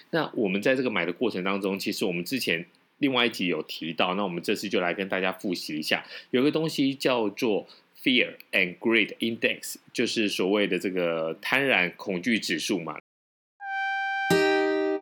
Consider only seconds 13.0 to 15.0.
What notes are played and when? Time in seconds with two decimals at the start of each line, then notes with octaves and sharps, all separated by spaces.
13.63 G5
14.30 D#4 G4